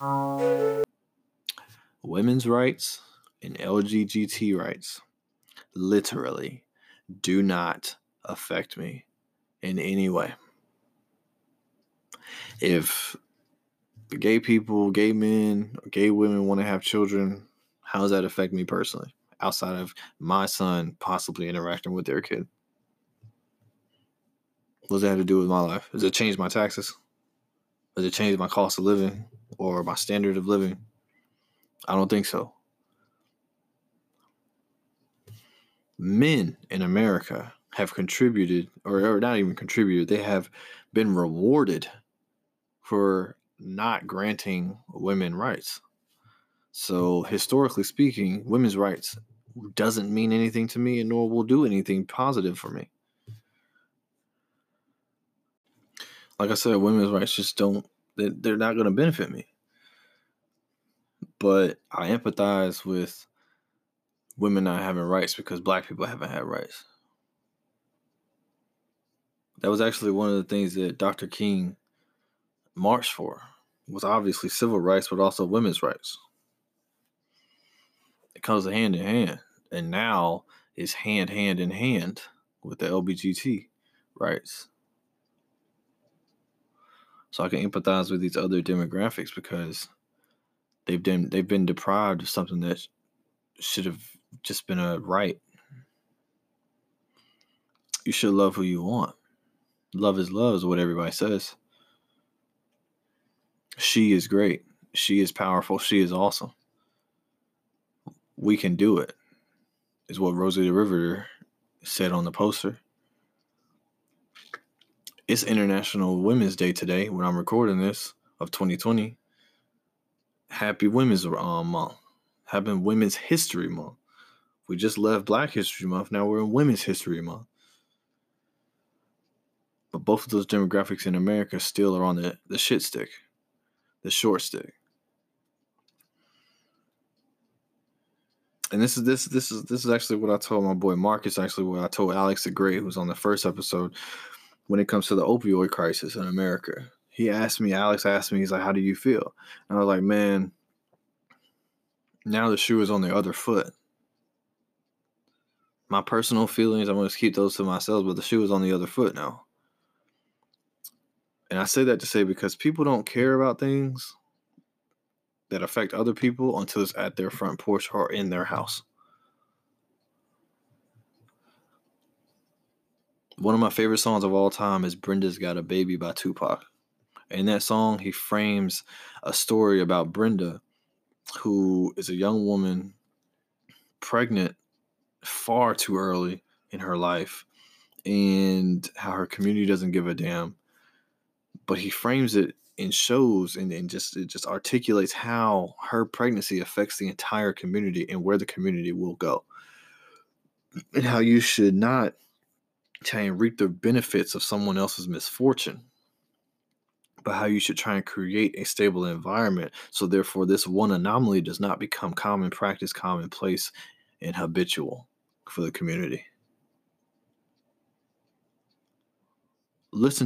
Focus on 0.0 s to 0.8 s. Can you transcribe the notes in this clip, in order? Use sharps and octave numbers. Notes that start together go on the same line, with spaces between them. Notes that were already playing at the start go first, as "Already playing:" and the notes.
Already playing: C#3 C#4
B4
A4